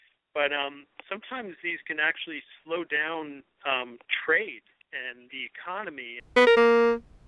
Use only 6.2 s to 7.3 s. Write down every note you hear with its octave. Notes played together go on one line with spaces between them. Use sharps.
B3
A#4
A#3